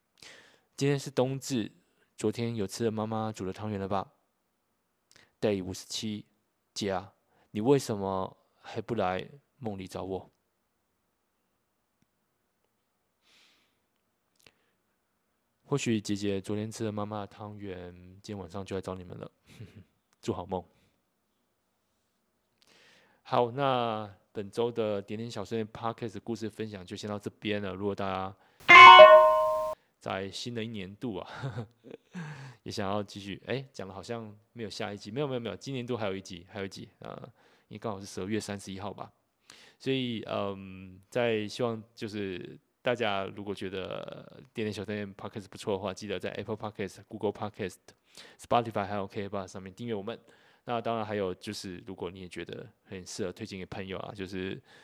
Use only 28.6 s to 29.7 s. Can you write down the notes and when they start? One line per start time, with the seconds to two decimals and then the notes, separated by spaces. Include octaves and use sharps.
28.70 F4
28.75 F#4 C6
28.86 A#5
28.99 D#5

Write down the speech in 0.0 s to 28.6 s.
今天是冬至，昨天有吃了妈妈煮的汤圆了吧？Day 五十七，姐啊，你为什么还不来梦里找我？或许姐姐昨天吃了妈妈的汤圆，今天晚上就来找你们了。祝好梦。好，那本周的点点小声 Podcast 故事分享就先到这边了。如果大家